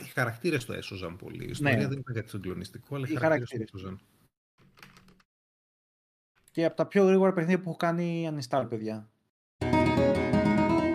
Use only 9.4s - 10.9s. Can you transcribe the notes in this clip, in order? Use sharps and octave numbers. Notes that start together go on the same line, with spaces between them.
B2 D#4
D#4
B2
D#4
G#3 C#4
B2 D#4
G#3 D#4
D#4
B2
D#4
E4
D#4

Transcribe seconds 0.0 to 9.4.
οι χαρακτήρες το έσωζαν πολύ. Η ιστορία Ναι. δεν ήταν κάτι συγκλονιστικό, αλλά οι, Οι χαρακτήρες το χαρακτήρες. έσωζαν. και από τα πιο γρήγορα παιχνίδια που έχω κάνει uninstall, παιδιά.